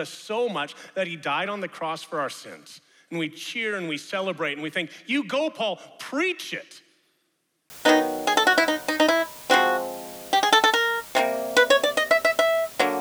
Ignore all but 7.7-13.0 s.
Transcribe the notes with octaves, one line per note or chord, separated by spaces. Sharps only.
D#3 F#3 B3 D#4
G#4
A4
F#4
E4
D#4
D#4
D#4
E4
F3 G#3 C4 F#4
G4
G#4
A4
A4
A#4
C3 E3 G3 A#3
B4
C#5
D5
D#5
E5
E5
E5
D3 F#3 A#3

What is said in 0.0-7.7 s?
us so much that he died on the cross for our sins. and we cheer and we celebrate and we think, You go, Paul, preach it.